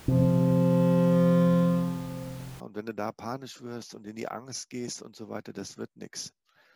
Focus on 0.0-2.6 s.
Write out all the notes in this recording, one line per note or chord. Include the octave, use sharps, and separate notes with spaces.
C3 F3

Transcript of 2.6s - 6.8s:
Und wenn du da panisch wirst und in die Angst gehst und so weiter, das wird nichts.